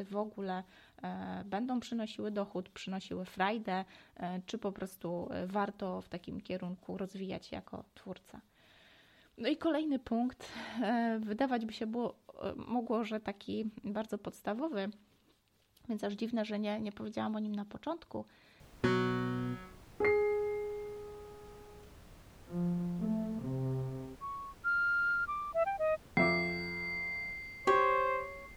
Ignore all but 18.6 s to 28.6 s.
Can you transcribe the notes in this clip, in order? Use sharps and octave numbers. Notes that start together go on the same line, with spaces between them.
B2 F#3
G#4 C7
F3
A3
C3
C#6
F6
D6
E5
G5
D#5
F2 E5 D6 C7
G4 C5 C#5